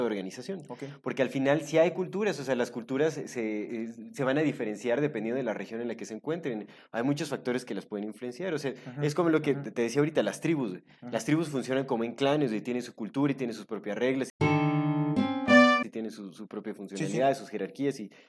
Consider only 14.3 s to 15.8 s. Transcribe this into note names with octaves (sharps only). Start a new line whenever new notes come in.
D3 D#3 A4
C4 C#4
B3 D5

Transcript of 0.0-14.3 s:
de organización. Ok. Porque al final sí hay culturas, o sea, las culturas se, se- se van a diferenciar dependiendo de la región en la que se encuentren. Hay muchos factores que las pueden influenciar. O sea, Ujú, es como lo que ujú. te te decía ahorita, las tribus. güey. Ujú. Las tribus funcionan como en clanes, y tienen su cultura y tienen sus propias reglas